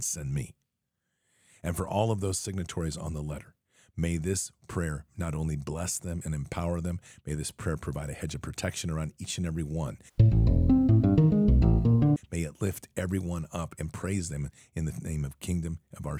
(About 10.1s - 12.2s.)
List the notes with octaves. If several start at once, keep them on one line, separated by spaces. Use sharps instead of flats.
A2
A1
E1
C4
A2
G2
D#3
G#3
B1
A1
A#2
D3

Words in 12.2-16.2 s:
May it lift everyone up and praise them in the name of kingdom of our